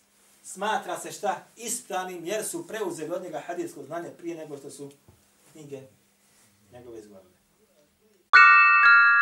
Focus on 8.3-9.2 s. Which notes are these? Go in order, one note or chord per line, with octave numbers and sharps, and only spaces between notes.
D6 F6 F#6 A#6 C#7 E7
F6 G#6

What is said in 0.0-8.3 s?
smatra se šta? Ispravnim, jer su preuzeli od njega hadijsko znanje prije nego što su knjige njegove izgovorile.